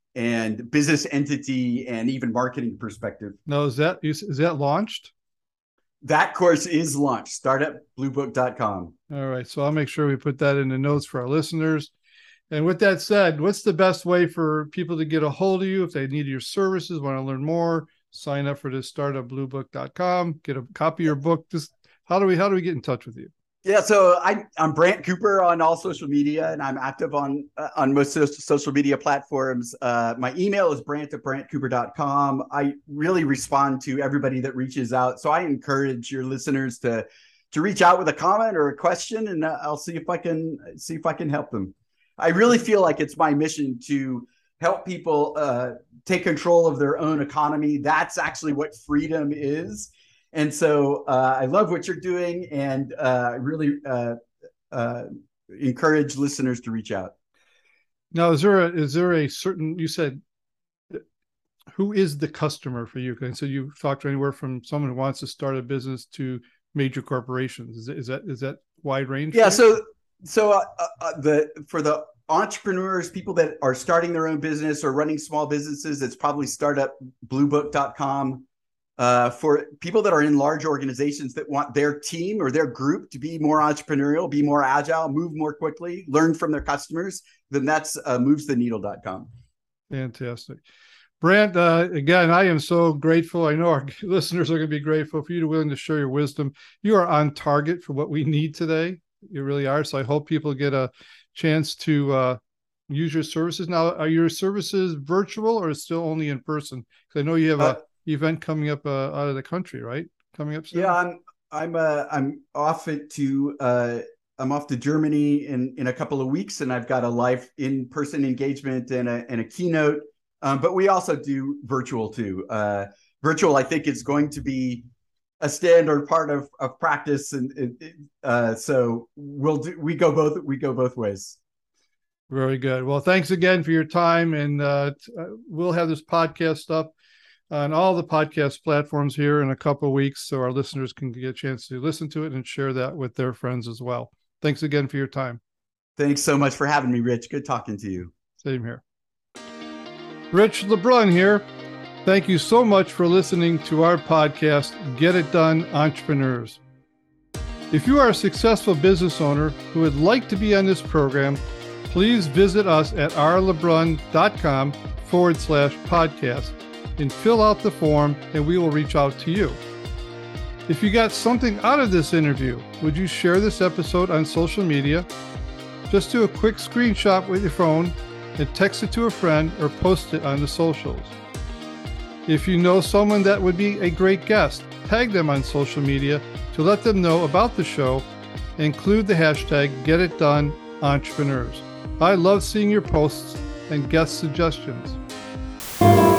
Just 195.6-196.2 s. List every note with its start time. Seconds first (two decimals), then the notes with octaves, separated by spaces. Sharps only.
195.81 A2 G3 A#3 F4
195.97 E4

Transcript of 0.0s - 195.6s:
and business entity and even marketing perspective. No, is that is, is that launched? That course is launched. Startupbluebook.com. All right, so I'll make sure we put that in the notes for our listeners. And with that said, what's the best way for people to get a hold of you if they need your services, want to learn more, sign up for this startupbluebook.com, get a copy of your book. Just how do we how do we get in touch with you? Yeah, so I, I'm Brant Cooper on all social media, and I'm active on uh, on most social media platforms. Uh, my email is brant at brantcooper.com. I really respond to everybody that reaches out, so I encourage your listeners to to reach out with a comment or a question, and uh, I'll see if I can see if I can help them. I really feel like it's my mission to help people uh, take control of their own economy. That's actually what freedom is. And so uh, I love what you're doing and uh, really uh, uh, encourage listeners to reach out. Now, is there a, is there a certain, you said, who is the customer for you? And so you talked to anywhere from someone who wants to start a business to major corporations. Is, is that, is that wide range? Yeah. So so uh, uh, uh, the for the entrepreneurs, people that are starting their own business or running small businesses, it's probably startupbluebook.com. Uh, for people that are in large organizations that want their team or their group to be more entrepreneurial, be more agile, move more quickly, learn from their customers, then that's uh, movestheneedle.com. Fantastic. Brant, uh, again, I am so grateful. I know our listeners are going to be grateful for you to willing to share your wisdom. You are on target for what we need today. You really are. So I hope people get a chance to uh, use your services. Now, are your services virtual or still only in person? Because I know you have uh, a event coming up uh, out of the country, right? Coming up soon. Yeah, I'm I'm uh, I'm off it to uh, I'm off to Germany in in a couple of weeks, and I've got a live in person engagement and a and a keynote. Um, but we also do virtual too. Uh, virtual, I think, is going to be a standard part of, of practice and uh, so we'll do we go both we go both ways. Very good. Well thanks again for your time and uh, uh, we'll have this podcast up on all the podcast platforms here in a couple weeks so our listeners can get a chance to listen to it and share that with their friends as well. Thanks again for your time. Thanks so much for having me rich. Good talking to you. Same here. Rich LeBrun here Thank you so much for listening to our podcast, Get It Done Entrepreneurs. If you are a successful business owner who would like to be on this program, please visit us at rlebrun.com forward slash podcast and fill out the form, and we will reach out to you. If you got something out of this interview, would you share this episode on social media? Just do a quick screenshot with your phone and text it to a friend or post it on the socials. If you know someone that would be a great guest, tag them on social media to let them know about the show. Include the hashtag GetItDoneEntrepreneurs. I love seeing your posts and guest suggestions.